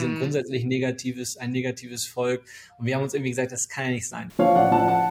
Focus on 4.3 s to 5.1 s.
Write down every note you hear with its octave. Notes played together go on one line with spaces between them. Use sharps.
F3 C#5 F5
A1 D5 F#5
F3 F#5 A5
F#5 A5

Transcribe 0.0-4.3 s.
sind grundsätzlich negatives, ein negatives Volk. Und wir haben uns irgendwie gesagt, das kann ja nicht sein.